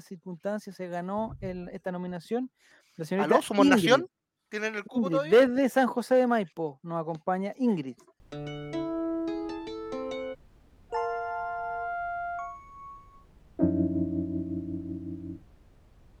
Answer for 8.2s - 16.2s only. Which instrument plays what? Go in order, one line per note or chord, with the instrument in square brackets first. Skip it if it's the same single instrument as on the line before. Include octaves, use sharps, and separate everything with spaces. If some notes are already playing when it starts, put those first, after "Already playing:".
[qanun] D3
F#5
E4
G#4
A5
A4
C4
F#5
[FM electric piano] A#4 A5 C6 [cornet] F5
[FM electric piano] C#6
[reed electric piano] F#2 F3 C#4 D#4 E4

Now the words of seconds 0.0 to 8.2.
circunstancias se ganó el- esta nominación. La señorita ¿Aló? ¿Somos Ingrid, nación? ¿Tienen el cubo Ingrid, todavía? desde San José de Maipo nos acompaña Ingrid.